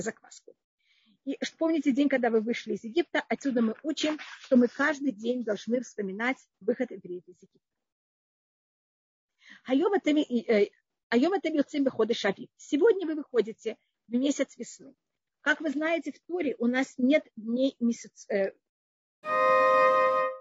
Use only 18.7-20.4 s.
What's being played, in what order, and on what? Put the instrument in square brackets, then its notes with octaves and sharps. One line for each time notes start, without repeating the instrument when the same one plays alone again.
[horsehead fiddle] C5 D#5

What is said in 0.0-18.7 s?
закваску. И помните день, когда вы вышли из Египта, отсюда мы учим, что мы каждый день должны вспоминать выход евреев из Египта. Сегодня вы выходите в месяц весны. Как вы знаете, в Торе у нас нет дней месяц, э,